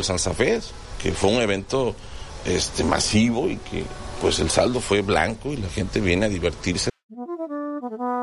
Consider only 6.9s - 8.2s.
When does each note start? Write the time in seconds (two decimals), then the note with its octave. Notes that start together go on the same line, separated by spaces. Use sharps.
7.09 A3
7.15 B3
7.27 F4
7.37 E4
7.48 D4
7.81 B3
7.90 A3
7.98 B3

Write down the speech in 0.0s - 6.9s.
Salsafés, que fue un evento este, masivo y que pues el saldo fue blanco y la gente viene a divertirse